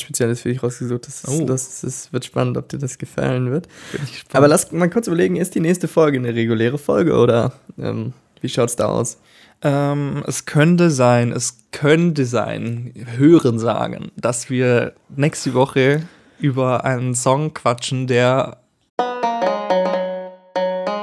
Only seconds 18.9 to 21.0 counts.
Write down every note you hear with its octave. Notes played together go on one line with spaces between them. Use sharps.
B3
A#3
F#3
G#3
F#3
G#3
F#3
F#3
G#3